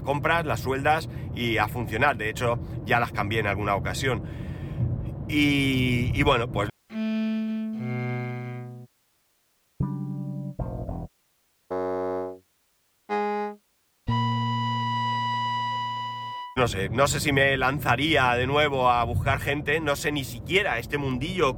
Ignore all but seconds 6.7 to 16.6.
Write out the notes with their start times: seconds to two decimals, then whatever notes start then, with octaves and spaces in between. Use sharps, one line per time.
6.92 A3
7.77 B2
9.80 C#3 F#3 G3 D4
10.58 F1 A#1 F3
10.87 E1 G2
11.71 F#2
13.10 G#3
14.08 A#2 B5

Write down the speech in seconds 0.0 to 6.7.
compras, las sueldas y a funcionar. De hecho, ya las cambié en alguna ocasión. Y, bueno, pues